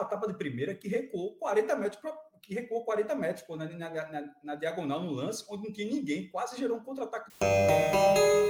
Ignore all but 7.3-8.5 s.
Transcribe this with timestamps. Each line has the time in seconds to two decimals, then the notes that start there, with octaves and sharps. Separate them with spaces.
7.42 G2
7.69 D#3
7.93 G3
8.16 G#4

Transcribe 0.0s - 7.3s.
uma tapa de primeira que recuou 40 metros para que recuou 40 metros pô, na, na, na, na, diagonal, no lance, onde não tinha ninguém, quase gerou um contra-ataque